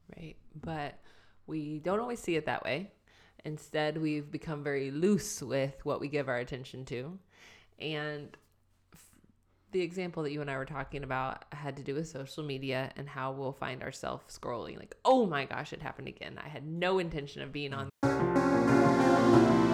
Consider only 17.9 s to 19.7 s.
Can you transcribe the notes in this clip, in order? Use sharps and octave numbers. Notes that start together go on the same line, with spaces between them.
C2 C#4
F3
C4 C#4
A#2
C2 F4
F3
C4 F4
A#2
C2 E4
F3